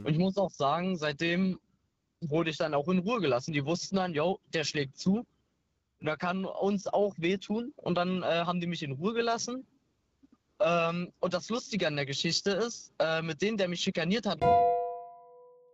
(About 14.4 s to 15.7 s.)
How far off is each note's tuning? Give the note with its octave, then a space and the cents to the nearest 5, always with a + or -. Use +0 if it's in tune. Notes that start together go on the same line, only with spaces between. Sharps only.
B4 +0 F5 +0